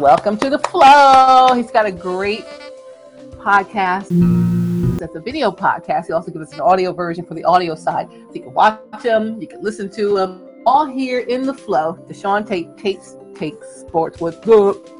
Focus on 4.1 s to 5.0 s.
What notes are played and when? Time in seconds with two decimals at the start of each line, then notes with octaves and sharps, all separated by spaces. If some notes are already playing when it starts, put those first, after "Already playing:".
Already playing: F3
4.21 A#2
4.83 B2